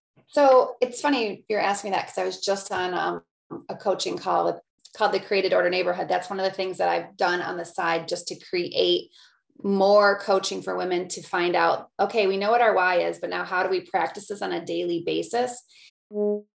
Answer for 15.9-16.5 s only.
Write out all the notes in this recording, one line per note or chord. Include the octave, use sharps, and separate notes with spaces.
G#3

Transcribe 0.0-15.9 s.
So, it's funny you're asking me that because I was just on um, a coaching call with, called the Created Order Neighborhood. That's one of the things that I've done on the side just to create more coaching for women to find out okay we know what our why is but now how do we practice this on a daily basis